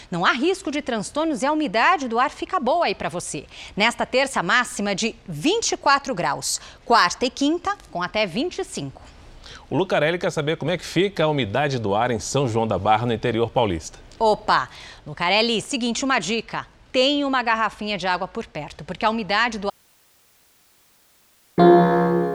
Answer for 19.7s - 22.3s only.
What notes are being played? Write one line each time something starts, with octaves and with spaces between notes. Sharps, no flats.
C#2 F3 F4